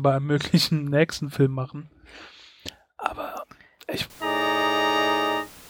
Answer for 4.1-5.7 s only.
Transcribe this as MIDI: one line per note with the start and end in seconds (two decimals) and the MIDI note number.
4.21 5.41 45
4.21 5.41 63
4.21 5.41 68
4.21 5.41 74
4.21 5.41 75
4.21 5.41 82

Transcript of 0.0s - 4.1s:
bei einem möglichen nächsten Film machen. Aber ich